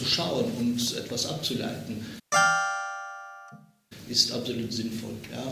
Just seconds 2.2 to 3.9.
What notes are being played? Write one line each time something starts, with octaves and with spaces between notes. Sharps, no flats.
D5 F5 G5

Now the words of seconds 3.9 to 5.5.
ist absolut sinnvoll. Ja?